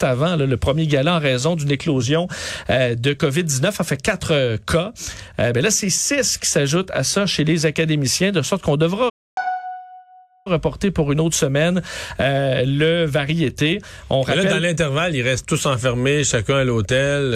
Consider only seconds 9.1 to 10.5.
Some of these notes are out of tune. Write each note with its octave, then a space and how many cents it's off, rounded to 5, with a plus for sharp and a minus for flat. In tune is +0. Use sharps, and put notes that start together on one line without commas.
F#5 -5